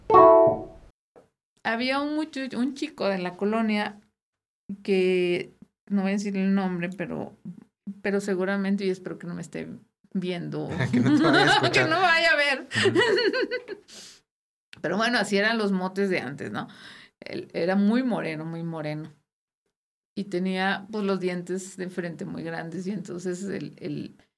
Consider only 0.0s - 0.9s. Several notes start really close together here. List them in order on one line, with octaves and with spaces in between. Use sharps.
A4 F#4 E4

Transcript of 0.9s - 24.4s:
había un mucho, un chico de la colonia que no voy a decir el nombre, pero pero seguramente y espero que no me esté viendo, que, no que no vaya a ver. pero bueno, así eran los motes de antes, ¿no? Él era muy moreno, muy moreno y tenía pues los dientes de frente muy grandes y entonces el, el